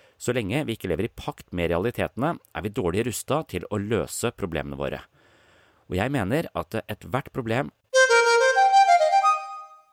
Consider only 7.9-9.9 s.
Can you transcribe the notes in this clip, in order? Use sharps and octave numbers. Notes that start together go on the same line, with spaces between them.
C5
A#4
A#4
C5
G5
G5
F5
D#5
G5
D#6